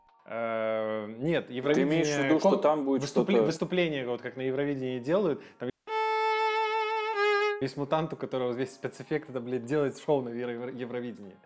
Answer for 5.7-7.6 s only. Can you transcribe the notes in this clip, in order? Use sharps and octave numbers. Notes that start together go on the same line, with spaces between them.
A4
G#4